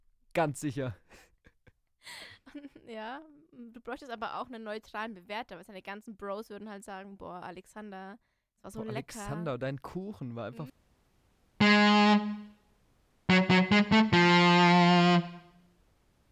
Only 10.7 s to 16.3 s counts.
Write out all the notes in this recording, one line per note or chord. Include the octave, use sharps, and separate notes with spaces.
G#3
F#3
F#3
G#3
A3
F3